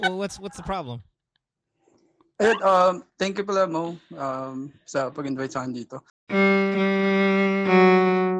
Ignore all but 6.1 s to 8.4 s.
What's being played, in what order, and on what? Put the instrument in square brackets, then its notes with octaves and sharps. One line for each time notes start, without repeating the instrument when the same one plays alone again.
[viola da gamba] G3
G3
F#3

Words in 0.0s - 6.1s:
what's what's the problem? Ayun, um, thank you pala Mo um, sa pag-invite sa akin dito.